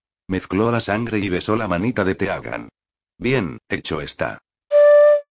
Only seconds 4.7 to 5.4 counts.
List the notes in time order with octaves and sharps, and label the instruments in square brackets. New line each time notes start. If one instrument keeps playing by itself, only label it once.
[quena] D5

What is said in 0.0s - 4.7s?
Mezcló la sangre y besó la manita de Teagan. Bien, hecho está.